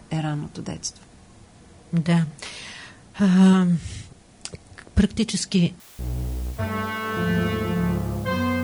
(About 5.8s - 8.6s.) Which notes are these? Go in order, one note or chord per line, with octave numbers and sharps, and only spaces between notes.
B1
G2 A3
D#2 G#2 F3
C#2 G#2
F#2 B3 C5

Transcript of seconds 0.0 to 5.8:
е ранното детство. Да. А, практически